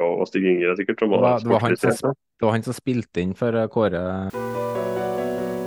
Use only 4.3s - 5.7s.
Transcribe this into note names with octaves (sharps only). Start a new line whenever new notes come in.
A#2 G4 B4
A#2 B4 D5
F#3 C#5 E5
F#3 D5 F#5
B3 C#5 E5
F#3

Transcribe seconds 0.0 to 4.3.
og Stig Inger. sikkert. Som var, det, var han som, det var han som spilte inn for Kåre